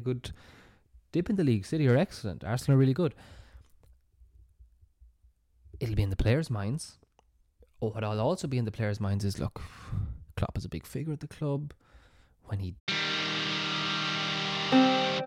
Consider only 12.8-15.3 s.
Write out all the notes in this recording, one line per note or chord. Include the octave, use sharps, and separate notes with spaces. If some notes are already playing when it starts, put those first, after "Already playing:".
D#3 G3
C4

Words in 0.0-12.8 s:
could dip in the league. City are excellent. Arsenal are really good. It'll be in the players' minds. Oh, what'll also be in the players' minds is look, Klopp is a big figure at the club. When he